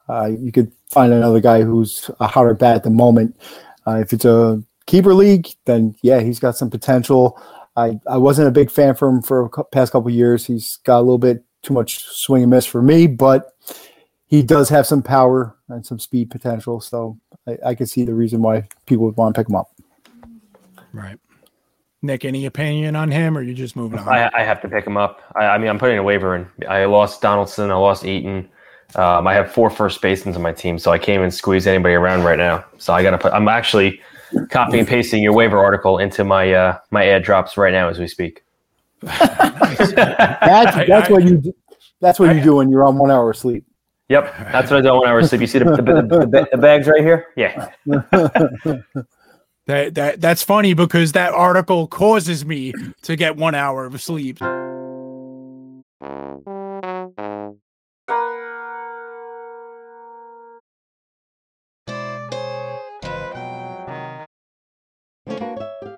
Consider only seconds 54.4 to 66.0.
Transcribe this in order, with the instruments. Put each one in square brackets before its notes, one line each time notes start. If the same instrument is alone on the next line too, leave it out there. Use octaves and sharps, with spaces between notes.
[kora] C3 C4 F4 C5
[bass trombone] C#2
G3
F#3
G#2
[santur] A#3 B4 F#5
[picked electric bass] B2 G#3 [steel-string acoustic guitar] E4 C5 [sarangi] D5
[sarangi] G#4 [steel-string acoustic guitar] C5 [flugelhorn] C#5
[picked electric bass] G1 C#3 E3 [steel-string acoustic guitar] F2 G#3 [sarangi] B4 [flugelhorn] C5
[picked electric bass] B2 [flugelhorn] F#3 [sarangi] G5
[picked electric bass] C3 [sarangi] D#3
[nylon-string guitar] D3 F3 A3 A#3 C4 C#4
A#3 D4 F#4 A#4 B4
C#5 E5
G4 F5